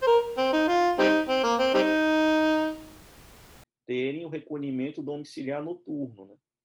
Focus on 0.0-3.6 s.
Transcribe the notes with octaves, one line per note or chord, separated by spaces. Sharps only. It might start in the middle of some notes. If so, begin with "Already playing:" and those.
C5
A#4
C4
D#4
F4
G3 C4 D#4
C4
A#3
C4
G3 C4 D#4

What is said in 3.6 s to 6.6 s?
terem o recolhimento domiciliar noturno, né?